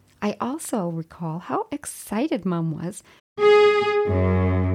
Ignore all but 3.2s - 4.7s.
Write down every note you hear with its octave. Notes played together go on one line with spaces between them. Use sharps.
G#4
F#2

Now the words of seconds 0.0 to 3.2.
I also recall how excited Mum was